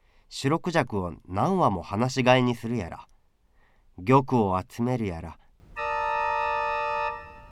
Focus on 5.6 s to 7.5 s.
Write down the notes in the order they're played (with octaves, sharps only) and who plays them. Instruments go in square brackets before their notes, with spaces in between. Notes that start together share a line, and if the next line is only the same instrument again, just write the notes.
[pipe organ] A#4 D5 A5 A#5 D#6 E6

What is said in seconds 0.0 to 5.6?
白クジャクを何羽も放し飼いにするやら玉を集めるやら